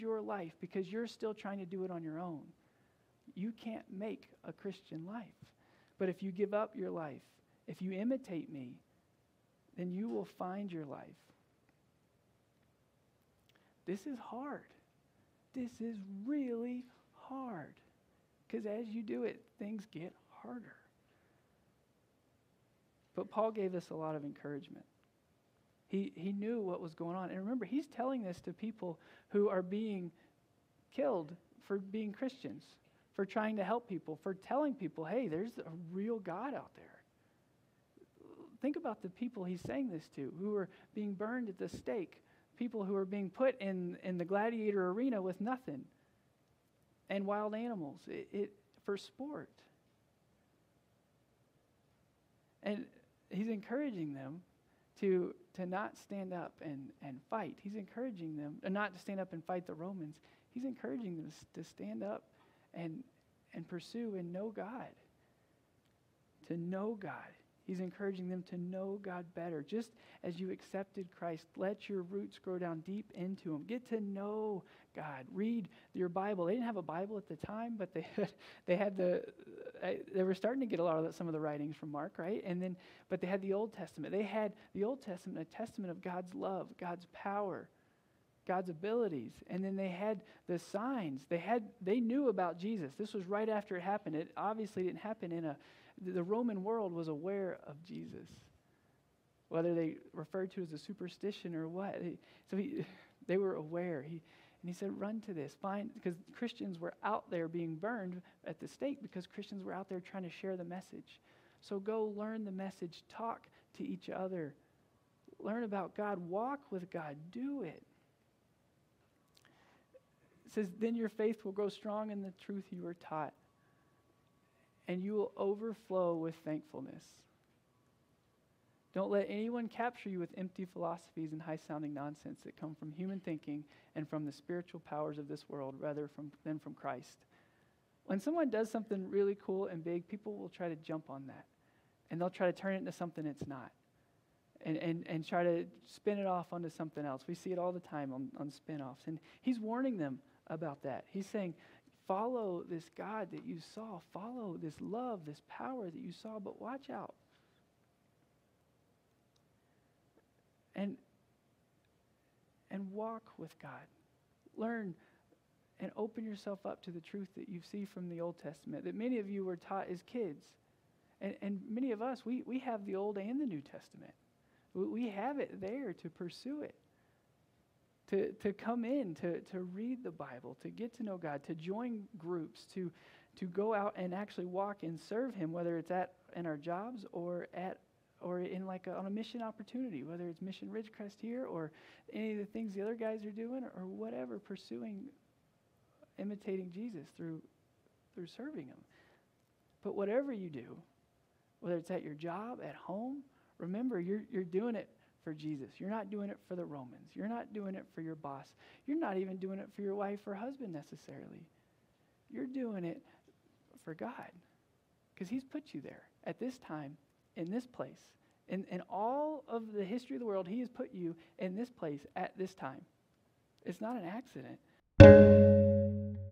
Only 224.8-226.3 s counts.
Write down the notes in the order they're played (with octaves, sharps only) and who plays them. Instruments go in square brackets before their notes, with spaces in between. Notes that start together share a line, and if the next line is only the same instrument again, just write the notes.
[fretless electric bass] G2 G#3 [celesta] C#5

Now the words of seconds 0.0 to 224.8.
your life because you're still trying to do it on your own. You can't make a Christian life. But if you give up your life, if you imitate me, then you will find your life. This is hard. This is really hard. Because as you do it, things get harder. But Paul gave us a lot of encouragement. He, he knew what was going on. And remember, he's telling this to people who are being killed for being Christians, for trying to help people, for telling people, hey, there's a real God out there. Think about the people he's saying this to who are being burned at the stake, people who are being put in, in the gladiator arena with nothing and wild animals it, it, for sport. And he's encouraging them to, to not stand up and, and fight. He's encouraging them, uh, not to stand up and fight the Romans. He's encouraging them to stand up and, and pursue and know God. To know God. He's encouraging them to know God better. Just as you accepted Christ, let your roots grow down deep into Him. Get to know God. Read your Bible. They didn't have a Bible at the time, but they had, they had the uh, they were starting to get a lot of the, some of the writings from Mark, right? And then, but they had the Old Testament. They had the Old Testament, a testament of God's love, God's power, God's abilities. And then they had the signs. They had they knew about Jesus. This was right after it happened. It obviously didn't happen in a the Roman world was aware of Jesus. Whether they referred to it as a superstition or what. So he, they were aware. He, and he said, run to this. Find because Christians were out there being burned at the stake because Christians were out there trying to share the message. So go learn the message, talk to each other, learn about God, walk with God, do it. It says, then your faith will grow strong in the truth you were taught and you will overflow with thankfulness. Don't let anyone capture you with empty philosophies and high sounding nonsense that come from human thinking and from the spiritual powers of this world rather from, than from Christ. When someone does something really cool and big, people will try to jump on that. And they'll try to turn it into something it's not. And, and, and try to spin it off onto something else. We see it all the time on, on spin offs. And he's warning them about that. He's saying, Follow this God that you saw. Follow this love, this power that you saw, but watch out. And, and walk with God. Learn and open yourself up to the truth that you see from the Old Testament, that many of you were taught as kids. And, and many of us, we, we have the Old and the New Testament. We have it there to pursue it to, to come in, to, to read the Bible, to get to know God, to join groups, to, to go out and actually walk and serve Him, whether it's at in our jobs or at or in like a, on a mission opportunity, whether it's Mission Ridgecrest here or any of the things the other guys are doing or whatever, pursuing, imitating Jesus through, through serving Him. But whatever you do, whether it's at your job, at home, remember you're, you're doing it for Jesus. You're not doing it for the Romans. You're not doing it for your boss. You're not even doing it for your wife or husband necessarily. You're doing it for God because He's put you there at this time, in this place. In, in all of the history of the world, He has put you in this place at this time. It's not an accident.